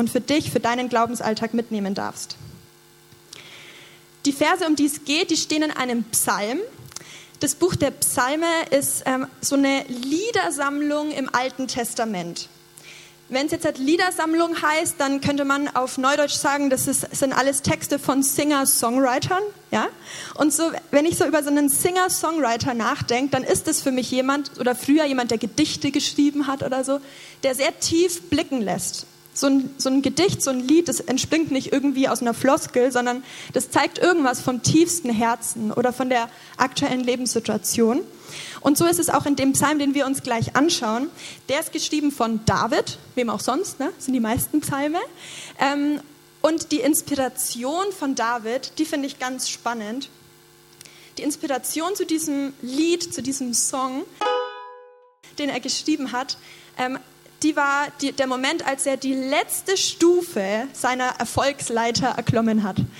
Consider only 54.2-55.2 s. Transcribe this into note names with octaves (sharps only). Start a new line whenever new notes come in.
G#4 B4